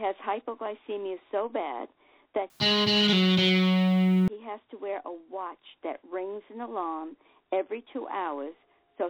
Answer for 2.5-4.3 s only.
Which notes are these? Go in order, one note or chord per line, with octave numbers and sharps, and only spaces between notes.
G#3
G#3
G#3
F#3
F#3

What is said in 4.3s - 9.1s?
he has to wear a watch that rings an alarm every two hours so